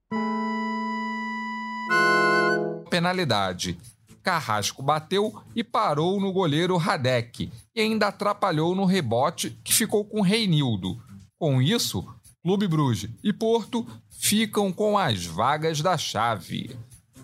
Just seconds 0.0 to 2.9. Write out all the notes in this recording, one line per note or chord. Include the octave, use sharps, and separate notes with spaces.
A3 G#4 B5
E3 G#3 F4 C6 E6 F#6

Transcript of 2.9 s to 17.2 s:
penalidade. Carrasco bateu e parou no goleiro Radek e ainda atrapalhou no rebote que ficou com Reinildo. Com isso, Clube Bruges e Porto ficam com as vagas da chave.